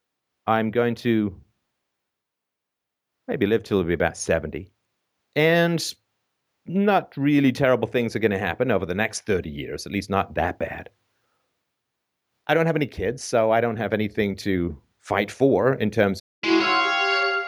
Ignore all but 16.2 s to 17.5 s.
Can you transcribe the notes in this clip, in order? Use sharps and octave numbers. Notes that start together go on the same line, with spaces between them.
G#3 E4 F#4
C#5 F5 F#5 C6 E6
G4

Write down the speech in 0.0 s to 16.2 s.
I'm going to maybe live till I'll be about 70. And not really terrible things are going to happen over the next 30 years, at least not that bad. I don't have any kids, so I don't have anything to fight for in terms